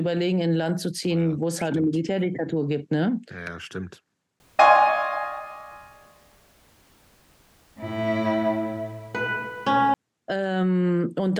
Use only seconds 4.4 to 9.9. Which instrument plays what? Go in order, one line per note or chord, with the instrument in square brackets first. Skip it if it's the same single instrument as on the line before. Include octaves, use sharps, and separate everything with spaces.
[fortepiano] D5 D#5 F5 G#5 C6 C#6
[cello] A2 E4
[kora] B4
C#4